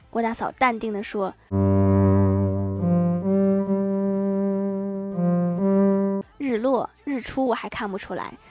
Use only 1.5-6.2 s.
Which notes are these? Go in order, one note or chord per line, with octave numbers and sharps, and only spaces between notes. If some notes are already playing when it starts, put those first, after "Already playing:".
Already playing: G2
F3
G3
G3
F3
G3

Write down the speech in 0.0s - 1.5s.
郭大嫂淡定的说。”